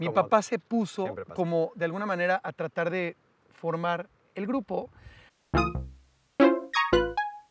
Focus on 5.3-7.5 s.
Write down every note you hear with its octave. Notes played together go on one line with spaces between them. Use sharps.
C#2 E3 A3 F4 D#6
C2
C#4 E4 F4 C5
A#5 C#6 D#6 G#6 A#6
A1 F4 B4 F#6
G#5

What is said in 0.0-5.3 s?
mi Como- papá se puso como de alguna manera a tratar de formar el grupo